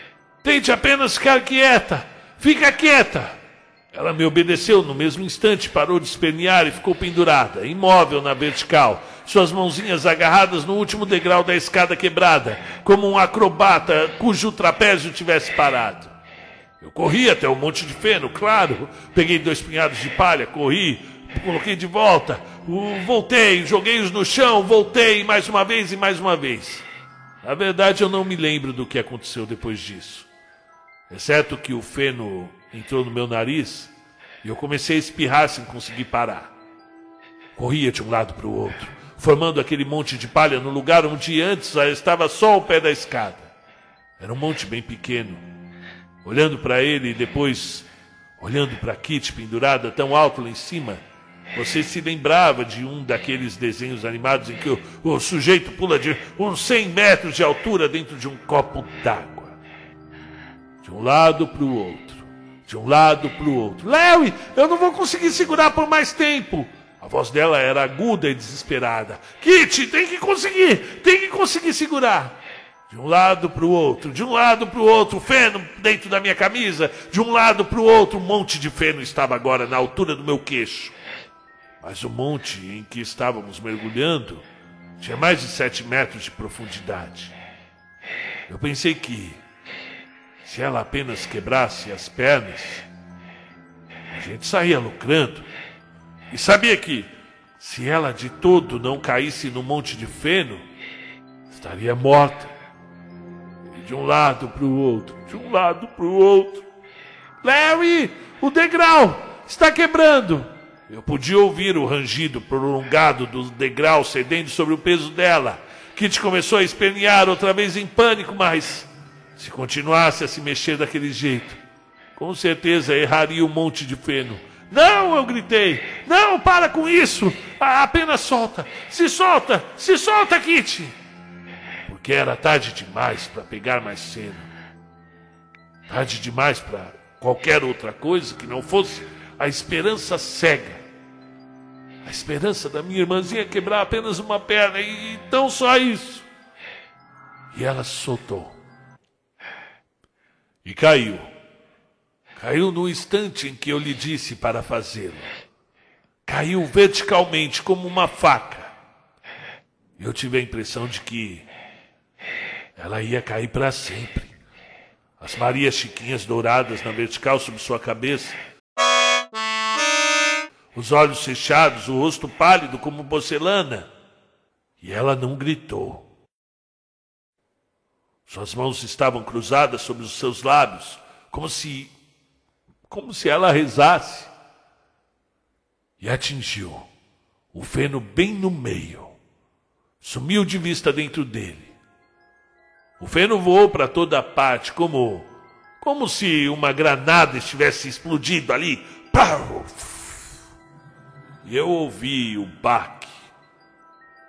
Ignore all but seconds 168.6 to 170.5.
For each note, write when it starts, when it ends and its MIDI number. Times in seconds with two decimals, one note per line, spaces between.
168.78 169.17 59
168.78 169.17 73
168.78 169.17 76
169.34 169.75 57
169.77 170.41 62
169.77 170.41 63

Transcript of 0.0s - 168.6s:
Tente apenas ficar quieta. Fica quieta. Ela me obedeceu no mesmo instante, parou de espernear e ficou pendurada, imóvel na vertical, suas mãozinhas agarradas no último degrau da escada quebrada, como um acrobata cujo trapézio tivesse parado. Eu corri até o monte de feno, claro. Peguei dois punhados de palha, corri, coloquei de volta, voltei, joguei-os no chão, voltei mais uma vez e mais uma vez. Na verdade, eu não me lembro do que aconteceu depois disso. Exceto que o feno entrou no meu nariz e eu comecei a espirrar sem conseguir parar. Corria de um lado para o outro, formando aquele monte de palha no lugar onde antes estava só o pé da escada. Era um monte bem pequeno. Olhando para ele e depois olhando para Kitty pendurada tão alto lá em cima, você se lembrava de um daqueles desenhos animados em que o, o sujeito pula de uns 100 metros de altura dentro de um copo d'água. De um lado para o outro. De um lado para o outro. Larry, eu não vou conseguir segurar por mais tempo. A voz dela era aguda e desesperada. Kitty, tem que conseguir, tem que conseguir segurar. De um lado para o outro, de um lado para o outro, feno dentro da minha camisa, de um lado para o outro, um monte de feno estava agora na altura do meu queixo. Mas o monte em que estávamos mergulhando tinha mais de sete metros de profundidade. Eu pensei que, se ela apenas quebrasse as pernas, a gente saía lucrando. E sabia que, se ela de todo não caísse no monte de feno, estaria morta de um lado para o outro, de um lado para o outro. Larry, o degrau está quebrando. Eu podia ouvir o rangido prolongado do degrau cedendo sobre o peso dela. Kit começou a espernear outra vez em pânico, mas se continuasse a se mexer daquele jeito, com certeza erraria um monte de feno. Não, eu gritei. Não, para com isso. Apenas solta. Se solta, se solta, Kit que era tarde demais para pegar mais cedo. Tarde demais para qualquer outra coisa que não fosse a esperança cega. A esperança da minha irmãzinha quebrar apenas uma perna e então só isso. E ela soltou. E caiu. Caiu no instante em que eu lhe disse para fazê-lo. Caiu verticalmente como uma faca. Eu tive a impressão de que ela ia cair para sempre. As Marias Chiquinhas douradas na vertical sobre sua cabeça,